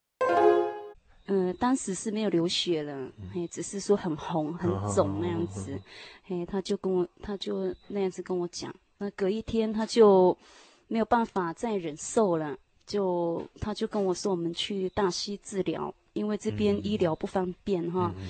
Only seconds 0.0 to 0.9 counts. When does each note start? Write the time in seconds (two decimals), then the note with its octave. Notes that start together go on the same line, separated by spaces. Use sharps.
0.21 C5
0.29 F4
0.37 G#4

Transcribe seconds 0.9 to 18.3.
嗯、呃，当时是没有流血了，嗯、嘿，只是说很红、很肿那样子。哦、嘿，他就跟我，他就那样子跟我讲。那隔一天，他就没有办法再忍受了，就他就跟我说，我们去大溪治疗。因为这边医疗不方便哈，